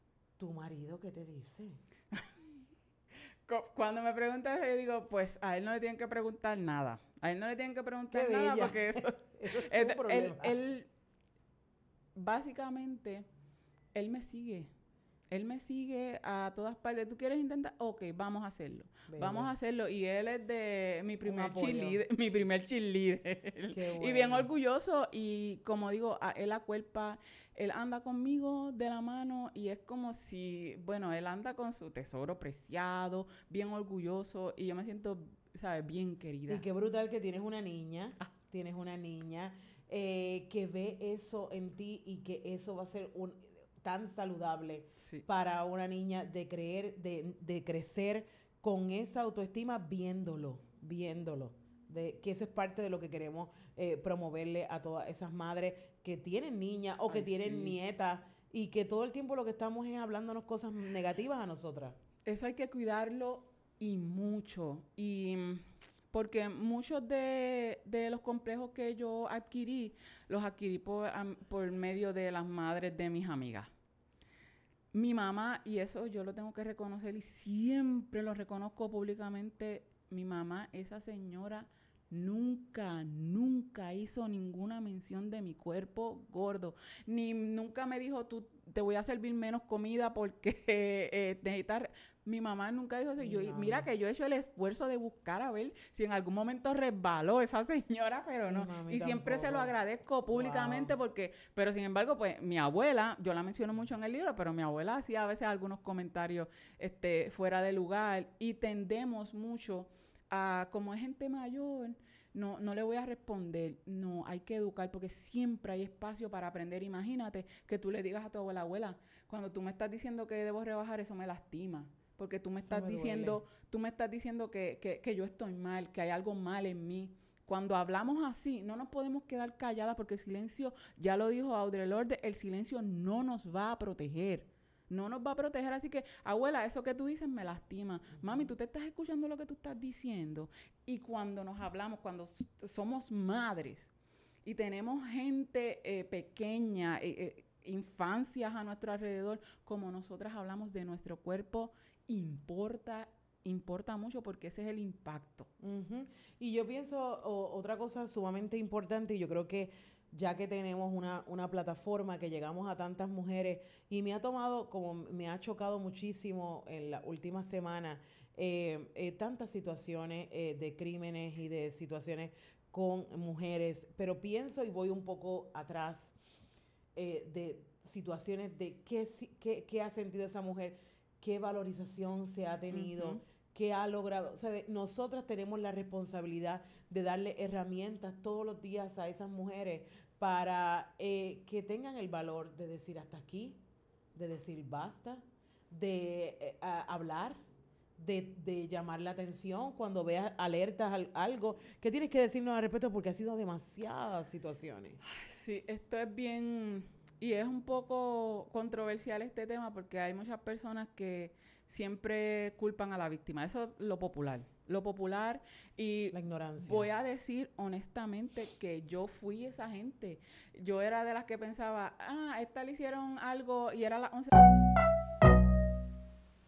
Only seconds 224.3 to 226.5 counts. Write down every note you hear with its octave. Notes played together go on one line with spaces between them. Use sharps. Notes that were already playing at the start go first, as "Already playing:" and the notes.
B1 B2 F#3 F#5
E5
B1 B2 F#3 D#5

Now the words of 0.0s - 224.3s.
¿tu marido qué te dice? Cuando me preguntas, yo digo, pues a él no le tienen que preguntar nada. A él no le tienen que preguntar nada porque eso, es él, él, básicamente, él me sigue él me sigue a todas partes. ¿Tú quieres intentar? Ok, vamos a hacerlo. Vamos a hacerlo. Y él es de mi primer cheerleader. Mi primer cheerleader. Y bien orgulloso. Y como digo, a él acuerpa, él anda conmigo de la mano y es como si, bueno, él anda con su tesoro preciado, bien orgulloso. Y yo me siento, ¿sabes? Bien querida. Y qué brutal que tienes una niña. Ah. Tienes una niña. Eh, que ve eso en ti y que eso va a ser un tan saludable para una niña de creer, de, de, crecer con esa autoestima viéndolo, viéndolo. De, que eso es parte de lo que queremos eh, promoverle a todas esas madres que tienen niñas o que tienen nietas y que todo el tiempo lo que estamos es hablándonos cosas negativas a nosotras. Eso hay que cuidarlo y mucho. Y porque muchos de, los complejos que yo adquirí, los adquirí por, por medio de las madres de mis amigas. Mi mamá, y eso yo lo tengo que reconocer y siempre lo reconozco públicamente, mi mamá, esa señora nunca, nunca hizo ninguna mención de mi cuerpo gordo, ni nunca me dijo, tú te voy a servir menos comida porque eh, necesitas... Mi mamá nunca dijo eso. Yo, mira que yo he hecho el esfuerzo de buscar a ver si en algún momento resbaló esa señora, pero no. y siempre se lo agradezco públicamente porque, pero sin embargo, pues mi abuela, yo la menciono mucho en el libro, pero mi abuela hacía a veces algunos comentarios este, fuera de lugar y tendemos mucho a, como es gente mayor, no, no le voy a responder. No, hay que educar porque siempre hay espacio para aprender. Imagínate que tú le digas a tu abuela, abuela, cuando tú me estás diciendo que debo rebajar, eso me lastima. Porque tú me estás diciendo, tú me estás diciendo que, que, que yo estoy mal, que hay algo mal en mí. Cuando hablamos así, no nos podemos quedar calladas porque el silencio, ya lo dijo Audre Lorde, el silencio no nos va a proteger no nos va a proteger. Así que, abuela, eso que tú dices me lastima. Mami, tú te estás escuchando lo que tú estás diciendo. Y cuando nos hablamos, cuando somos madres y tenemos gente eh, pequeña, eh, eh, infancias a nuestro alrededor, como nosotras hablamos de nuestro cuerpo, importa importa mucho porque ese es el impacto. Y yo pienso otra cosa sumamente importante yo creo que ya que tenemos una, una, plataforma que llegamos a tantas mujeres y me ha tomado, como me ha chocado muchísimo en la última semana, eh, eh, tantas situaciones eh, de crímenes y de situaciones con mujeres, pero pienso y voy un poco atrás de situaciones de qué, qué, qué, ha sentido esa mujer, qué valorización se ha tenido. qué ha logrado. nosotras tenemos la responsabilidad de darle herramientas todos los días a esas mujeres para eh, que tengan el valor de decir hasta aquí, de decir basta, de eh, hablar, de, llamar la atención cuando veas alertas algo. ¿Qué tienes que decirnos al respecto? Porque ha sido demasiadas situaciones. Sí, esto es bien... Y es un poco controversial este tema porque hay muchas personas que siempre culpan a la víctima. Eso es lo popular lo popular y la ignorancia. Voy a decir honestamente que yo fui esa gente. Yo era de las que pensaba, ah, esta le hicieron algo y era las 11